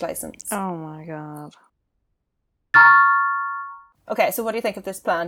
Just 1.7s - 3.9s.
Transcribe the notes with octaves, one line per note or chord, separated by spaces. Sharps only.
A#5 C#6 F6 A6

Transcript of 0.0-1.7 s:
license. Oh my god.